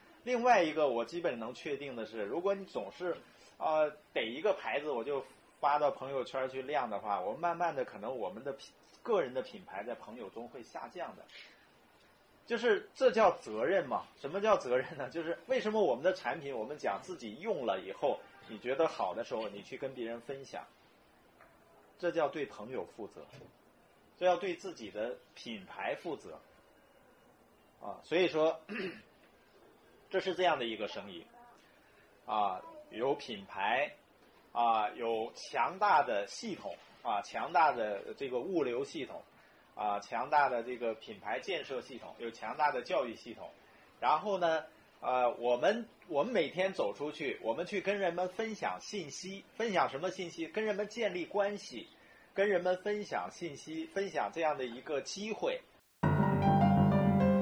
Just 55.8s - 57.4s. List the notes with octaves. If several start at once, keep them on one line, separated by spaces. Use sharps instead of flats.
G1 A#5
G3 A#5
G2
G1 G5
G2 F5
G1
G3 D5
G3
C5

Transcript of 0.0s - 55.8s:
另外一个，我基本能确定的是，如果你总是，啊，逮一个牌子我就发到朋友圈去亮的话，我慢慢的可能我们的品个人的品牌在朋友中会下降的。就是这叫责任嘛？什么叫责任呢？就是为什么我们的产品，我们讲自己用了以后，你觉得好的时候，你去跟别人分享，这叫对朋友负责，这要对自己的品牌负责。啊，所以说。这是这样的一个生意，啊，有品牌，啊，有强大的系统，啊，强大的这个物流系统，啊，强大的这个品牌建设系统，有强大的教育系统，然后呢，呃，我们我们每天走出去，我们去跟人们分享信息，分享什么信息？跟人们建立关系，跟人们分享信息，分享这样的一个机会，